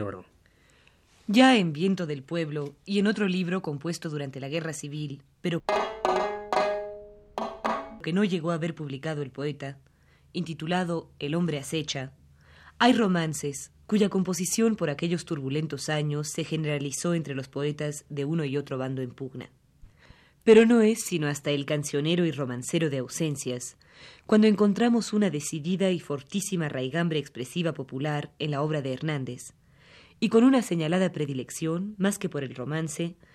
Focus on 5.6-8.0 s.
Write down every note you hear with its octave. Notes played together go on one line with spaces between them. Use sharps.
G#3
A3
F#3
G#3
F#3
G#3
A3
A3 C#4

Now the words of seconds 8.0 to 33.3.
que no llegó a ver publicado el poeta, intitulado El hombre acecha, hay romances cuya composición por aquellos turbulentos años se generalizó entre los poetas de uno y otro bando en pugna. Pero no es sino hasta el cancionero y romancero de ausencias, cuando encontramos una decidida y fortísima raigambre expresiva popular en la obra de Hernández, y con una señalada predilección, más que por el romance,